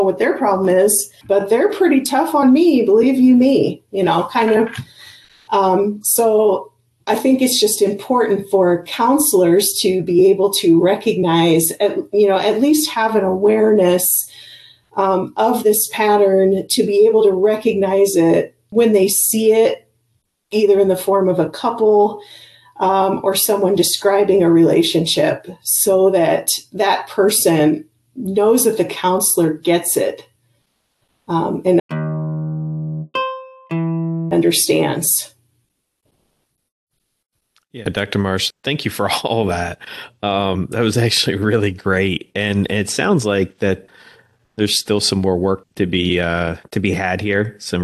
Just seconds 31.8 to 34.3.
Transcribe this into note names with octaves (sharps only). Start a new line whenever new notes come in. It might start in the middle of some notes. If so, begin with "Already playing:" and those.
D#2
C5
E3